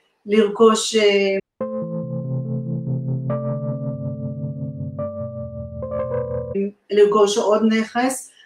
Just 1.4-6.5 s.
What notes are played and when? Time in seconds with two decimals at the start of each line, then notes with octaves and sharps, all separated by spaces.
1.61 A3 C5
1.82 E3
2.03 C3
2.24 C3
2.45 A3
2.66 E3
2.87 C3
3.08 C3
3.30 A3 D5
3.51 D3
3.72 C4
3.93 G2
4.14 A3
4.35 D3
4.56 C4
4.77 G2
4.98 A3 D5
5.20 B2
5.41 E2
5.62 E2
5.82 A3 C5
5.91 D5
5.99 B2 C5
6.11 B4
6.25 E2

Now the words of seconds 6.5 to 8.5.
לרכוש עוד נכס.